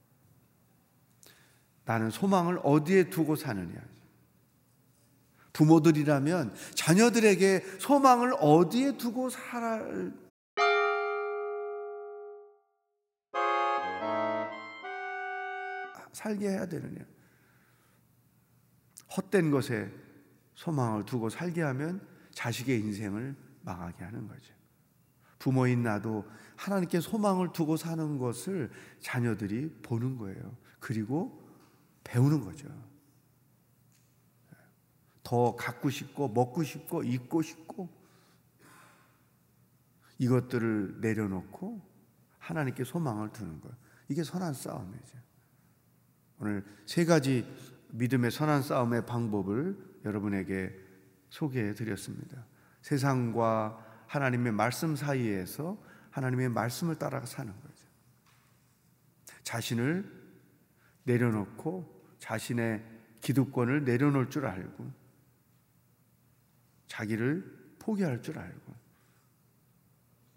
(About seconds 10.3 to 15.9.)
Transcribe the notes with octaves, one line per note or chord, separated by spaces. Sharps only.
G#4 F5 G5 D6 F6
F4 G#4 C5 C#5 C6 D#6
F#2 G#5 C6
A2 A3 D#4 E5
C6
G4 F#5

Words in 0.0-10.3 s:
나는 소망을 어디에 두고 사느냐. 부모들이라면 자녀들에게 소망을 어디에 두고 살,